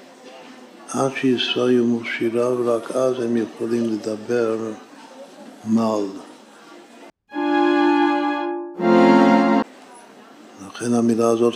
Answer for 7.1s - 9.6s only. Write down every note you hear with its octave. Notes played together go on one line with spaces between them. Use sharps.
D4 F4 G#5
F3 A3 C4 C#4 F5 A#5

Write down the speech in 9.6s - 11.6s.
לכן המילה הזאת